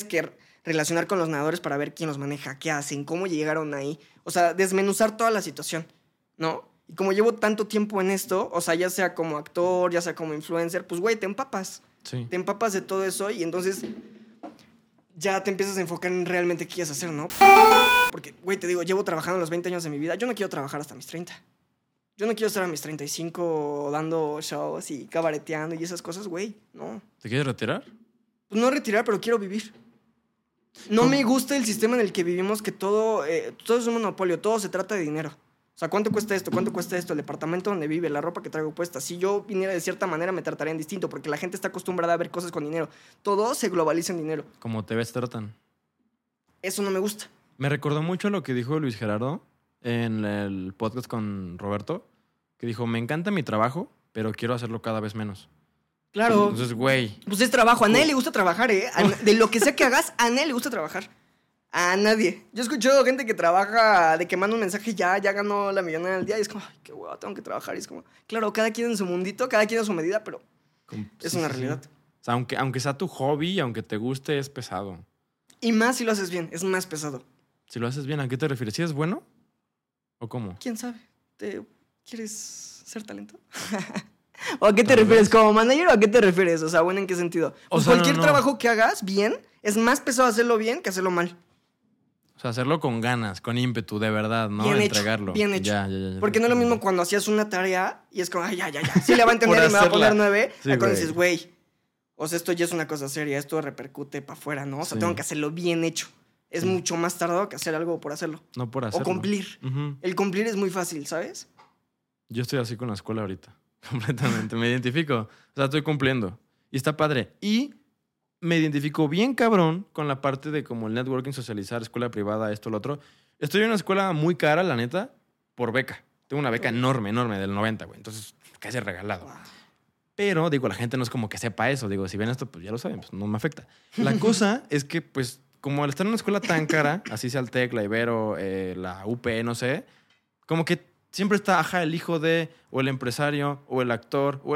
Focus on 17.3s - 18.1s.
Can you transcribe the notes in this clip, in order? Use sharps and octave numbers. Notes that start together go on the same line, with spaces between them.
G4
A4
B4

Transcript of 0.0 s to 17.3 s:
que relacionar con los nadadores para ver quién los maneja, qué hacen, cómo llegaron ahí. O sea, desmenuzar toda la situación, ¿no? Y como llevo tanto tiempo en esto, o sea, ya sea como actor, ya sea como influencer, pues, güey, te empapas. Sí. Te empapas de todo eso y entonces ya te empiezas a enfocar en realmente qué quieres hacer, ¿no?